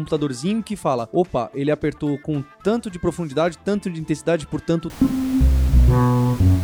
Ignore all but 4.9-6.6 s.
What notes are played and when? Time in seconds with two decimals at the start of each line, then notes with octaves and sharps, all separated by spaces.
5.01 C4
5.40 C2
5.73 B1
5.88 B2
6.40 F#2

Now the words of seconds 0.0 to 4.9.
computadorzinho que fala: opa, ele apertou com tanto de profundidade, tanto de intensidade por tanto